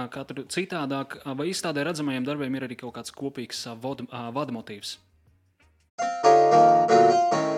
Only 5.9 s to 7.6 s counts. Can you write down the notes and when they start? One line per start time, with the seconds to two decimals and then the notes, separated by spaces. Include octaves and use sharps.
5.99 C4 F5
6.23 D3 D#4 F4 G4 C#5
6.51 F2 D#3 F3 A#3
6.88 A#2 D3 F#3 B3 C4 F4
7.10 F4 C5
7.32 A2 D#3 C4 C#4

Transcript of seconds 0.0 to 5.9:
katru citādāk, vai izstādē redzamajiem darbiem ir arī kaut kāds kopīgs vadmotīvs?